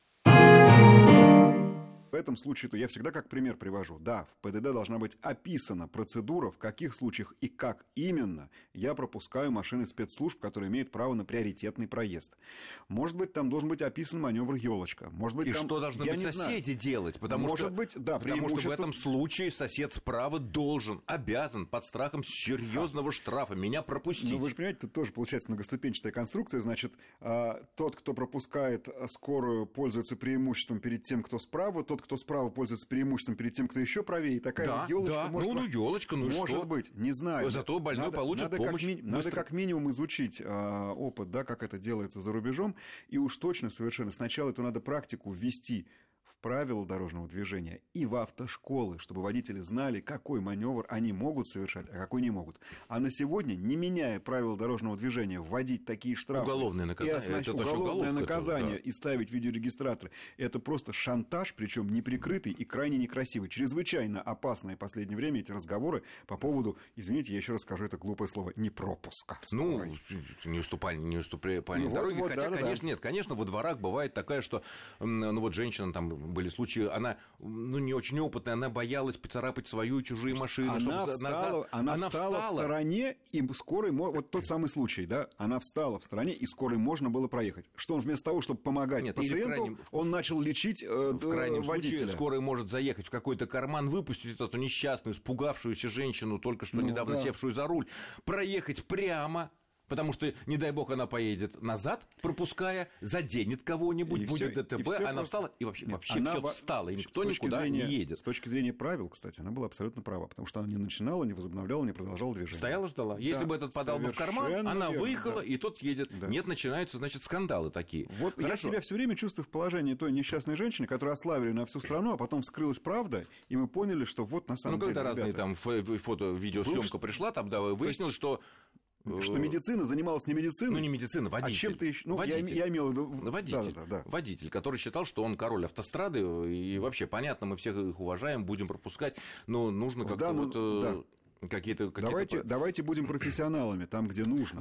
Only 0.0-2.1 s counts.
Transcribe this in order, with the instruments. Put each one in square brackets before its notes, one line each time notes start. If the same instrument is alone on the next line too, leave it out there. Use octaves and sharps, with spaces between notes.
[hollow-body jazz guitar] C3 F3 A#3 F4 [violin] G#4
[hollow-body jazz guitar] C2 A#2 G#3 [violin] A#4
[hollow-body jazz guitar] D#3 G3 A#3 D4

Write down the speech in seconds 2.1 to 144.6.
этом случае, то я всегда как пример привожу. Да, в ПДД должна быть описана процедура, в каких случаях и как именно я пропускаю машины спецслужб, которые имеют право на приоритетный проезд. Может быть, там должен быть описан маневр елочка. Может быть, и там, что должны быть соседи знаю. делать? Потому Может что, быть, да, потому преимущество... что в этом случае сосед справа должен, обязан под страхом серьезного штрафа меня пропустить. Ну, вы же понимаете, тут тоже получается многоступенчатая конструкция. Значит, тот, кто пропускает скорую, пользуется преимуществом перед тем, кто справа, тот, кто справа, пользуется преимуществом перед тем, кто еще правее. И такая да, елочка да. может... Ну, ну, елочка, ну Может что? быть, не знаю. Зато больной надо, получит надо помощь. Как ми... Надо как минимум изучить а, опыт, да, как это делается за рубежом, и уж точно совершенно сначала это надо практику ввести в правила дорожного движения и в автошколы, чтобы водители знали, какой маневр они могут совершать, а какой не могут. А на сегодня, не меняя правила дорожного движения, вводить такие штрафы... Уголовное наказание. И оснащ... это уголовное наказание это, да. и ставить видеорегистраторы. Это просто шантаж, причем неприкрытый и крайне некрасивый. Чрезвычайно опасное в последнее время эти разговоры по поводу, извините, я еще раз скажу это глупое слово, не пропуска. Ну, не уступали, не уступали ну, дороги. Вот, вот, Хотя, да, конечно, да. нет, конечно, во дворах бывает такая, что, ну вот женщина там были случаи, она, ну, не очень опытная, она боялась поцарапать свою и чужие машины. Она, чтобы встала, назад... она, она встала, встала в стороне, и скорой, вот тот самый случай, да, она встала в стороне, и скорой можно было проехать. Что он вместо того, чтобы помогать Нет, пациенту, крайнем, он начал лечить э, в крайнем водителя. случае скорая может заехать в какой-то карман, выпустить эту несчастную, испугавшуюся женщину, только что ну, недавно да. севшую за руль, проехать прямо потому что, не дай бог, она поедет назад, пропуская, заденет кого-нибудь, и будет все, ДТП, она просто... встала, и вообще, Нет, вообще все встала, и никто никуда зрения, не едет. С точки зрения правил, кстати, она была абсолютно права, потому что она не начинала, не возобновляла, не продолжала движение. Стояла, ждала. Если да, бы этот подал бы в карман, она верно, выехала, да. и тот едет. Да. Нет, начинаются, значит, скандалы такие. Вот Хорошо. я себя все время чувствую в положении той несчастной женщины, которую ославили на всу страну, а потом вскрылась правда, и мы поняли, что вот на самом ну, деле, когда разные там фото, видеосъемка пришла, там, да, выяснилось, что что медицина занималась не медициной. Ну, не медицина, водитель. А чем-то еще. Ну, водитель. Я, я имел в виду. Водитель. Да, да, да. Водитель, который считал, что он король автострады. И вообще, понятно, мы всех их уважаем, будем пропускать. Но нужно как-то да, вот. Ну, да какие-то... Какие давайте, давайте будем профессионалами там, где нужно.